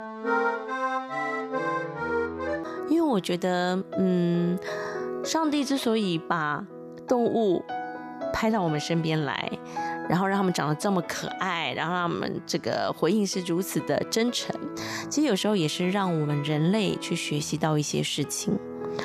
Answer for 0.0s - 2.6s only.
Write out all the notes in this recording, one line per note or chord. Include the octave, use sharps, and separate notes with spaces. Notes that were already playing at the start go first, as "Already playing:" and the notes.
Already playing: A3
C4 A#4
C4 C5
D3 E5
E3 C5
E2 A#4
E3 C5
D5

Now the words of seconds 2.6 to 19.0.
因为我觉得，嗯，上帝之所以把动物拍到我们身边来，然后让他们长得这么可爱，然后让他们这个回应是如此的真诚，其实有时候也是让我们人类去学习到一些事情。